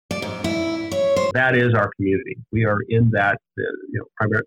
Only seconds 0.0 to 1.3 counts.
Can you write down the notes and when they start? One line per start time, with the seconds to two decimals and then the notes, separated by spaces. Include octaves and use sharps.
0.11 D5
0.22 G#2
0.44 E4
0.92 C#5
1.16 C5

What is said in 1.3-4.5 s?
that is our community. We are in that, uh, you know, primar-